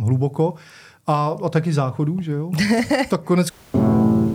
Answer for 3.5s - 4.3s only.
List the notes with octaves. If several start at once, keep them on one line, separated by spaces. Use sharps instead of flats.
A1 F#2 A2 C3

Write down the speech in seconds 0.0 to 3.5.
hluboko. A, a taky záchodů, že jo? tak konec